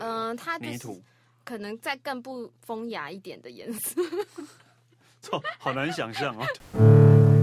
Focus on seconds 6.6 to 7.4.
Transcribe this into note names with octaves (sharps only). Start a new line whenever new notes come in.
A2 D3